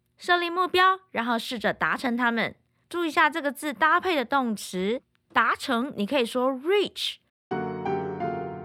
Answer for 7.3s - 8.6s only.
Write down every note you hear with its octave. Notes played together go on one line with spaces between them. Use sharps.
F#2 D3 F#3 A#3 F#4 F#5
F#2 D3 F#3 A#3 G4 G5
F#2 D3 F#3 A#3 F4 F5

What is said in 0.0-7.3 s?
设立目标，然后试着达成它们。注意一下这个字搭配的动词，达成你可以说 reach，